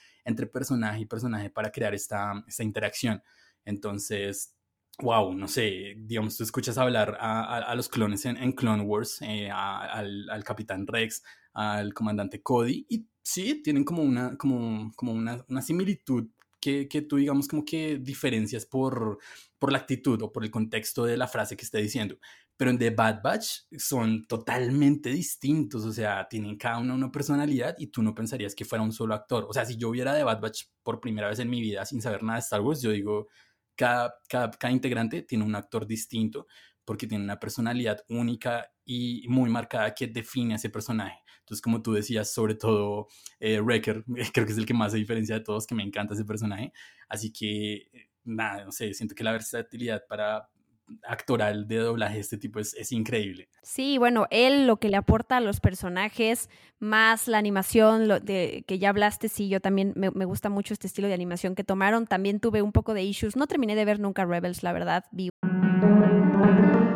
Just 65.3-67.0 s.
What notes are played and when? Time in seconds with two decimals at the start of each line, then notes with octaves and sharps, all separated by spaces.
65.43 F#3
65.63 F#3
65.82 F#3 G#3
66.03 F#3
66.23 D4
66.34 G3
66.43 F#3 G#3
66.58 A3
66.63 D4
66.74 A#3